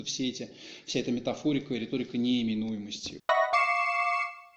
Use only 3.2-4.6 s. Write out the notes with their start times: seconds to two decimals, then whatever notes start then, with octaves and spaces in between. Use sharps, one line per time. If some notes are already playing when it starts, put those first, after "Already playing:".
3.29 D#5 E5 F#5 B5 C#6 A#6
3.53 F5 C#6 D6 C7 C#7 E7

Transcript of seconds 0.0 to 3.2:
все эти, вся эта метафорика и риторика неименуемости